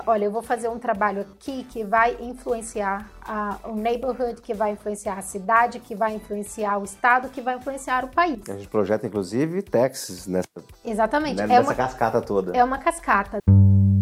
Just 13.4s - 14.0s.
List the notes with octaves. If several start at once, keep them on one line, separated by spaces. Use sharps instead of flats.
G2